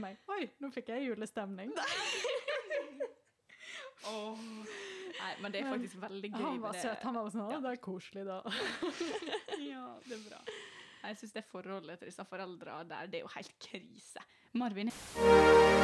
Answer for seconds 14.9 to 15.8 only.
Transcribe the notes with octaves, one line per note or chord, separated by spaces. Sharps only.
D#2 D#3 G3 A#4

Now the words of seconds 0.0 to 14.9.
av meg. Oi, nå fikk jeg julestemning. Nei, men det er faktisk veldig gøy. Han var søt. Han var sånn Å, det er koselig, da. Ja, det er bra. Jeg syns det forholdet til disse foreldrene der, det er jo helt krise. Marvin